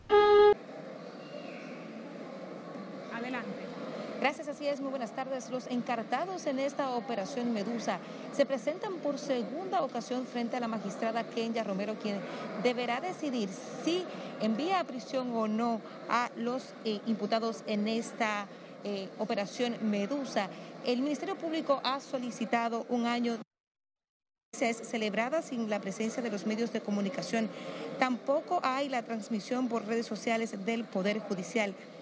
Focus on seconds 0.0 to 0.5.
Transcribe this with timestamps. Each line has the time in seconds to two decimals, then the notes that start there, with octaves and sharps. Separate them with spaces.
0.10 G#4